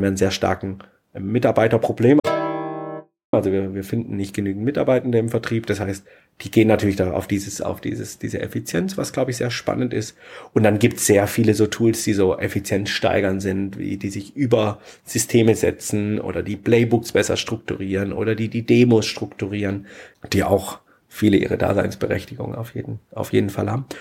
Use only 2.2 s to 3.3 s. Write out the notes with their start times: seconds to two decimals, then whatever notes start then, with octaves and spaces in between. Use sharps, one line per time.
2.25 D#3 G3 E4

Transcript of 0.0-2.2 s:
haben ja einen sehr starken Mitarbeiterproblem.